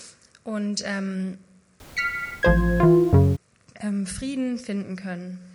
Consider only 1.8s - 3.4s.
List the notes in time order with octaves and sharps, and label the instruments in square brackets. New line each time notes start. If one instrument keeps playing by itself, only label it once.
[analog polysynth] F6 B6 C#7
A1 F3 C5 G#6
E3 F4
F#2 C#3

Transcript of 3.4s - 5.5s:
ähm, Frieden finden können.